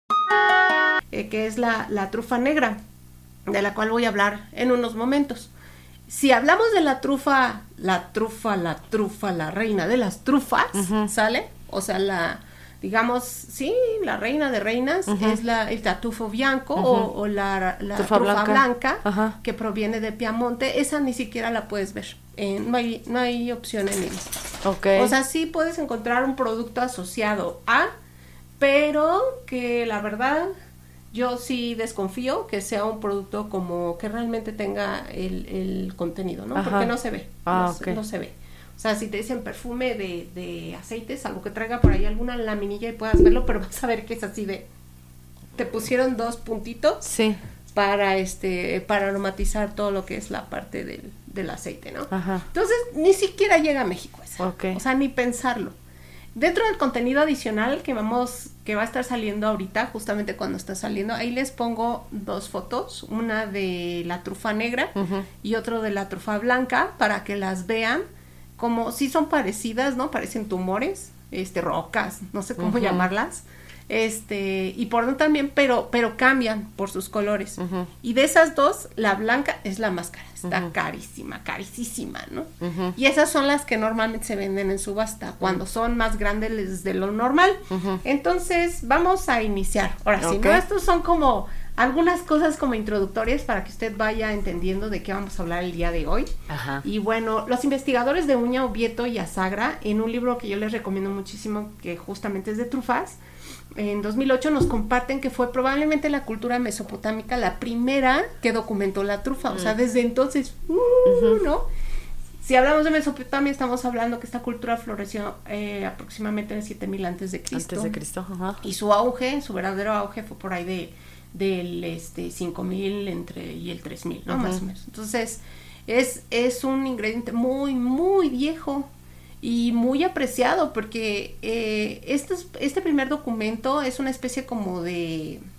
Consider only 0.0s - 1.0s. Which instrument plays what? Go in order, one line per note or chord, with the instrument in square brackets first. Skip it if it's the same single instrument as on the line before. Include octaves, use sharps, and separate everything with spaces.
[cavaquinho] D#6
[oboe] F#4 [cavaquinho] G#4
[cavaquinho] F#5
D#4